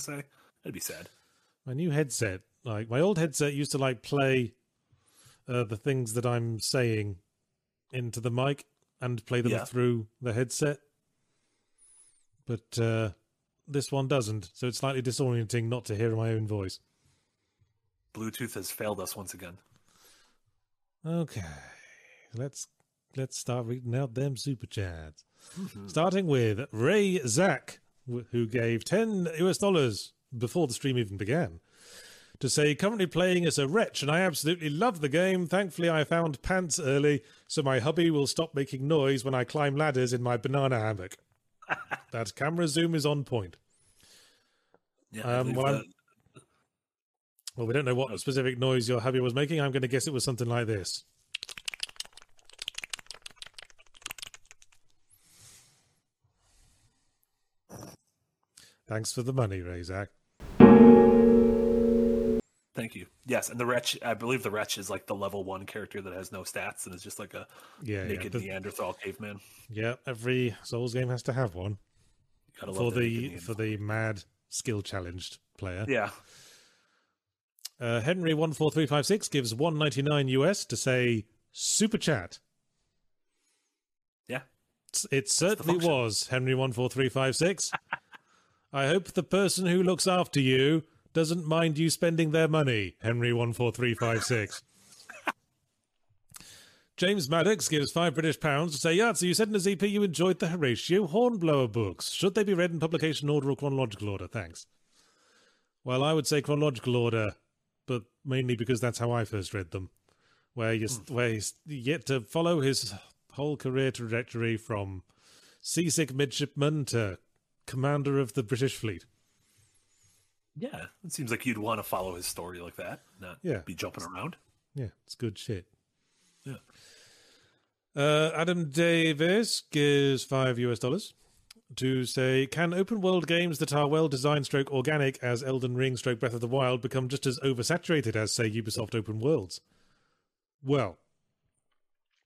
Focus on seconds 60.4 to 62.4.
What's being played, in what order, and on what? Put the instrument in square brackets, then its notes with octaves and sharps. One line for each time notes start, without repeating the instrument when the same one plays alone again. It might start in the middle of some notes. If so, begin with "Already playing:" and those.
[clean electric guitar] A#3 F#4 A4 A#4 C#5 G#5